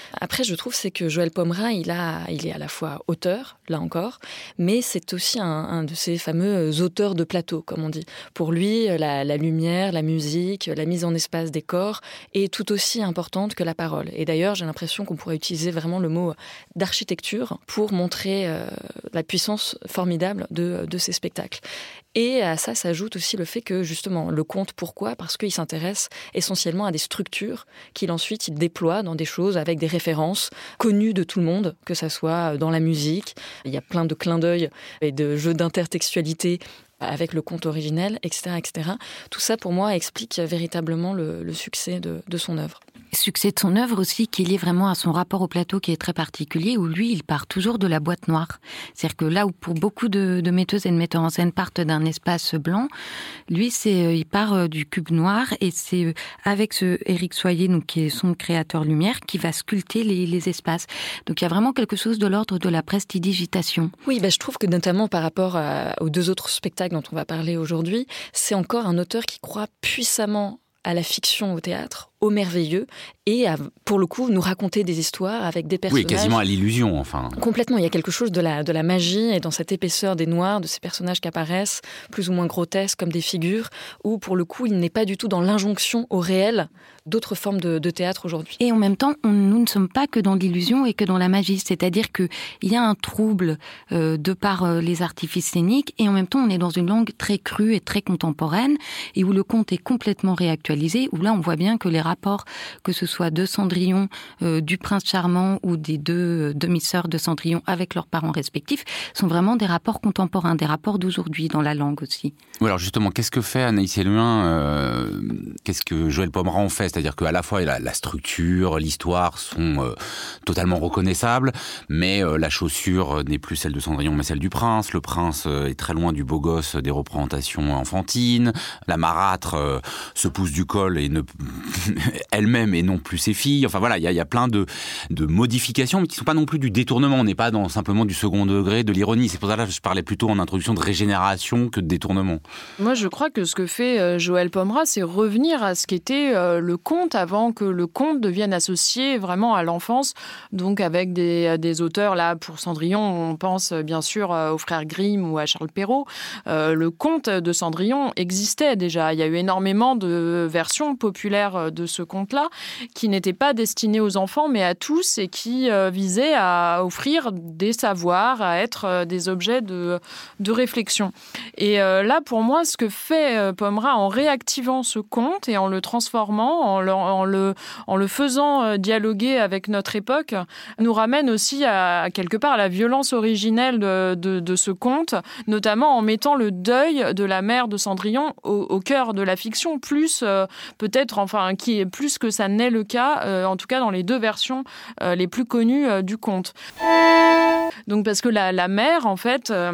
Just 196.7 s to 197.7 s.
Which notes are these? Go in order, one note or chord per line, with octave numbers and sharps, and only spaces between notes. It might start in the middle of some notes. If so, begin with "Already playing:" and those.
E4 A5